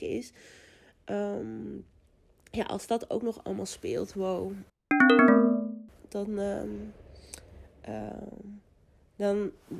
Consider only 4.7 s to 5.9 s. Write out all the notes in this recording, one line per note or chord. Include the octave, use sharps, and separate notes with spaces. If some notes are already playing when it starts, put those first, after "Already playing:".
D4
C4
A#4
B3
A3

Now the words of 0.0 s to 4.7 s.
is. Um, ja, als dat ook nog allemaal speelt, wow,